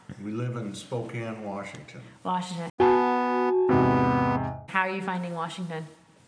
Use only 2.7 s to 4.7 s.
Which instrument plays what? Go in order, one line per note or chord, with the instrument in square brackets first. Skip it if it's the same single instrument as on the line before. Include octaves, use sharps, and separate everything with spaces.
[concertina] B3 [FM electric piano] F#4 [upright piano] G#5 A5
[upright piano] E2 G#2 C3 [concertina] B3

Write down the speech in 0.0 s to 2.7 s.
We live in Spokane, Washington. Washington.